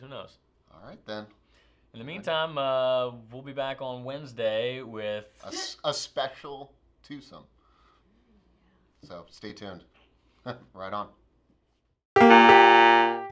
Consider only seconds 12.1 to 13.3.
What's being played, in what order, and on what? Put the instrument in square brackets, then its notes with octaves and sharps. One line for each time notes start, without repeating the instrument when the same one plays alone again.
[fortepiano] A#3 G4
[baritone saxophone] A#2
[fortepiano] G4